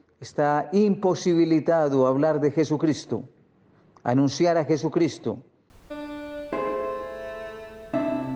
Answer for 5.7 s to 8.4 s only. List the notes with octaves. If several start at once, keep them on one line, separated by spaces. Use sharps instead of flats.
D4
A3 E4 G#4 C5
C3 D4 E4 E5